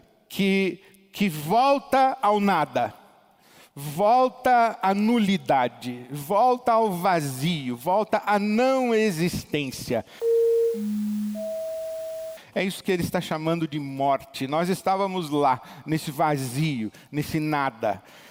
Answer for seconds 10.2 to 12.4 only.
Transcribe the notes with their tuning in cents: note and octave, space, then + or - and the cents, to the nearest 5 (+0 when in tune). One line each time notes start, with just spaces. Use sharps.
A#4 -20
G#3 +15
E5 -40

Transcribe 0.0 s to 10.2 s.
que, que volta ao nada volta à nulidade, volta ao vazio, volta à não existência.